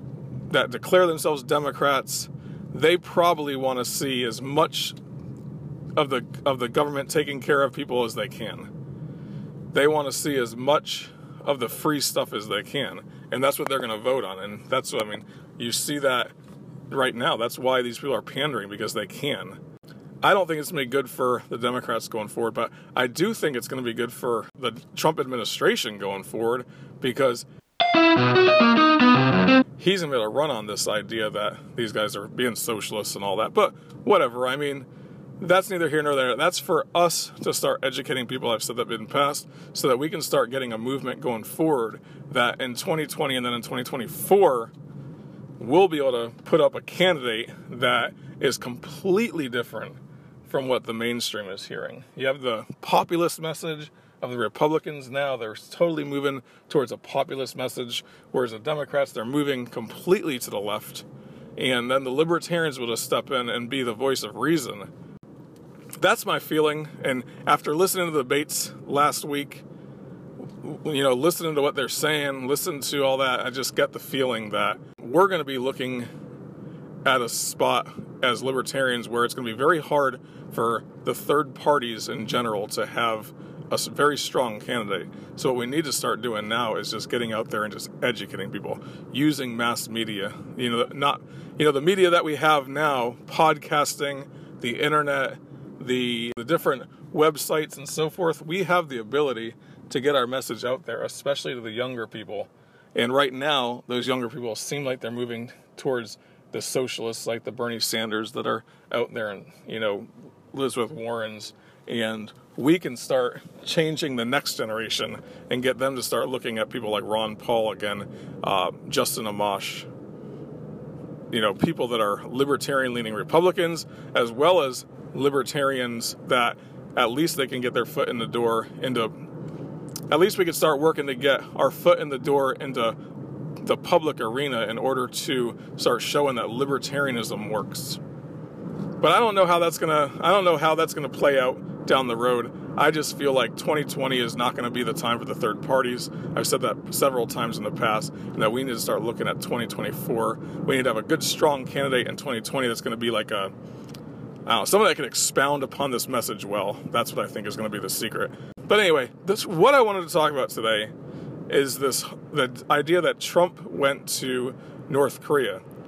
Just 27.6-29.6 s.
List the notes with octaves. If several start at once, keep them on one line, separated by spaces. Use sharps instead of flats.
F5
E4
B2
F#4
D#5
A#3
D#4
B3
C3
F#2
C4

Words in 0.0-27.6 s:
that declare themselves Democrats, they probably want to see as much of the of the government taking care of people as they can. They want to see as much of the free stuff as they can, and that's what they're going to vote on. And that's what I mean. You see that right now. That's why these people are pandering because they can. I don't think it's going to be good for the Democrats going forward, but I do think it's going to be good for the Trump administration going forward because